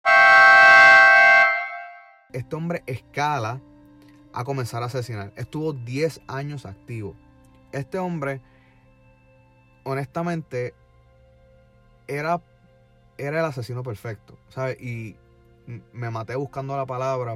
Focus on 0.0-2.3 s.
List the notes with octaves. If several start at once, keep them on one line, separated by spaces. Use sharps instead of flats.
E5 F5 G5 C#6